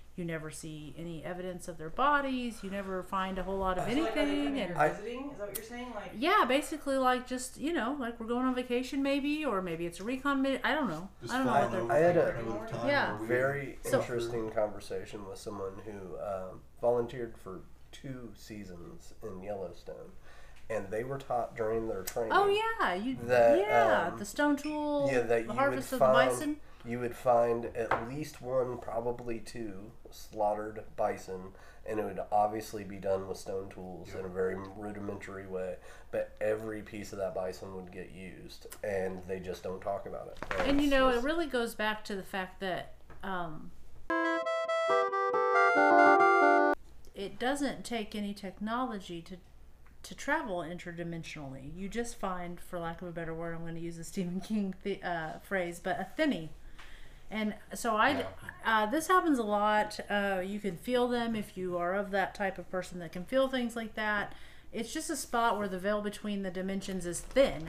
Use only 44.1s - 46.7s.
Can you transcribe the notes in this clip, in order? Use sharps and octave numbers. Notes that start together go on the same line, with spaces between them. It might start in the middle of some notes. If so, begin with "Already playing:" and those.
Already playing: E4 C5
E5
E5
E5
G4 B4
G4
G4 A4
F5
D4 G4
F4
F5
G4
G4 F5
D4